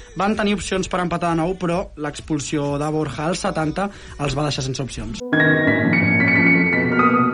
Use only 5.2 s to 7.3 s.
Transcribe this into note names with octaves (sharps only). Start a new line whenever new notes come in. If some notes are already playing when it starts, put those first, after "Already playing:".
Already playing: B3
D#3 G#6
A#6
F#2
A#2 B6
F3
C#7
A#2
C#4 B6
C#7
B6
F3
C#7
F2
B2 B6
A#3 F6
D#6
B2